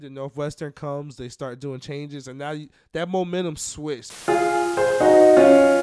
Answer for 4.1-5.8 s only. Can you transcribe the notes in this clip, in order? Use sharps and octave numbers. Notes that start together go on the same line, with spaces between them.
F4 G#4
G#4 C5
D#4 F#4
C#4 F4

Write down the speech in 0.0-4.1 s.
The Northwestern comes, they start doing changes, and now you, that momentum switched.